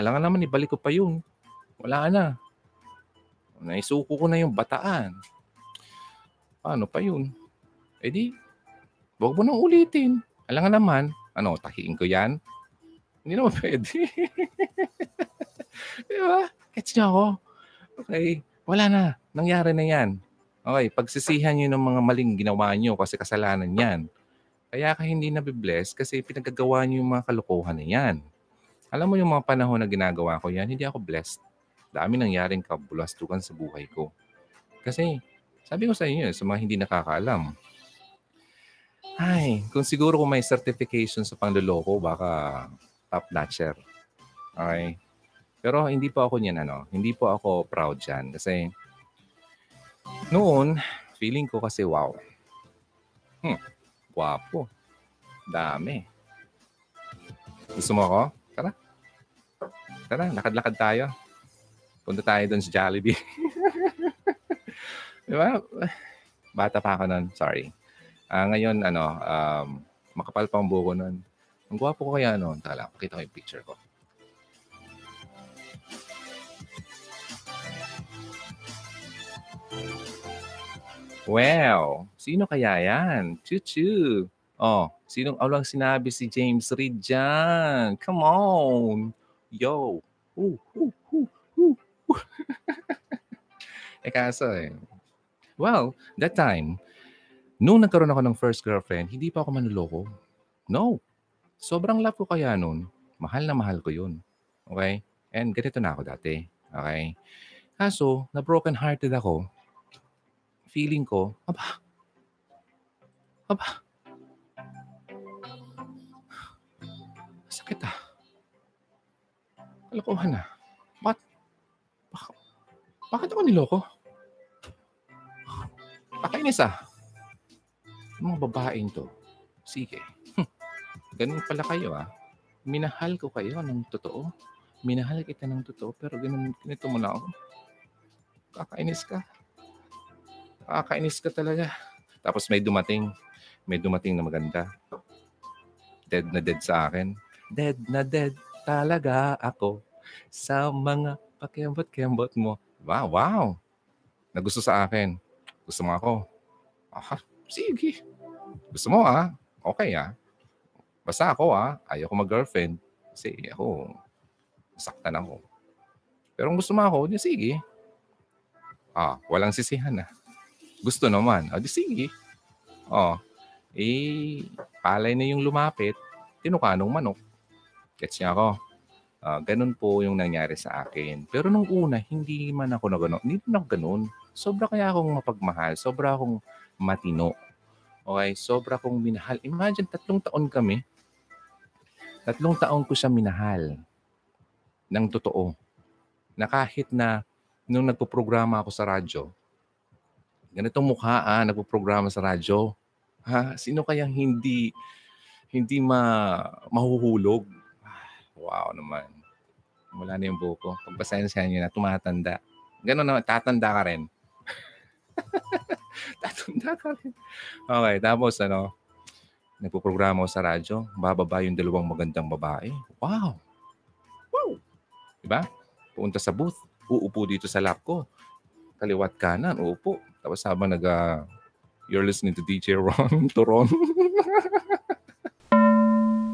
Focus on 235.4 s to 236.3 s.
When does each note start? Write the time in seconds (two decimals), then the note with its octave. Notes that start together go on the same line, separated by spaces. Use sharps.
235.52 A3